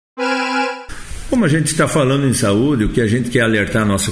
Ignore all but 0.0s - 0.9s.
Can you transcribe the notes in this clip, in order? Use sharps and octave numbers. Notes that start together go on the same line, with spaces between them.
C4 B4 G#5 F6 D7 E7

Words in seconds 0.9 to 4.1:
Como a gente está falando em saúde, o que a gente quer alertar a nossa